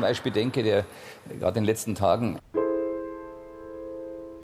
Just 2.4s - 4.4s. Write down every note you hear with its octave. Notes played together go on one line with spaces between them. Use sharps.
E4 G#4 A4 C5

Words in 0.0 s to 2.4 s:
Beispiel denke, der gerade in den letzten Tagen